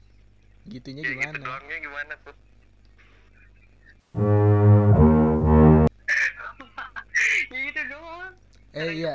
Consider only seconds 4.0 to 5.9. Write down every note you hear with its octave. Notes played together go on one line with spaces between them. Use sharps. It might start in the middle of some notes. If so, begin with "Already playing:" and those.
G#2
D#2
D#2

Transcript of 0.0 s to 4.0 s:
Gitunya ya gitu gimana? doangnya gimana tuh